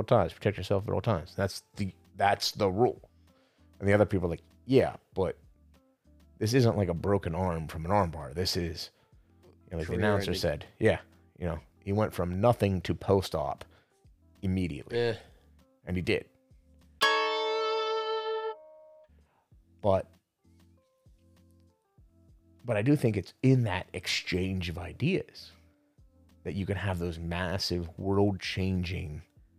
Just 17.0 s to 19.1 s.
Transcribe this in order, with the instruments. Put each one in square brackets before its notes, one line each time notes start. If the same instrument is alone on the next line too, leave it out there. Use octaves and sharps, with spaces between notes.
[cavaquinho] D#4 C#5 C#6 [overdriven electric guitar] A4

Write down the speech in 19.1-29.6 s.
But but I do think it's in that exchange of ideas that you can have those massive world changing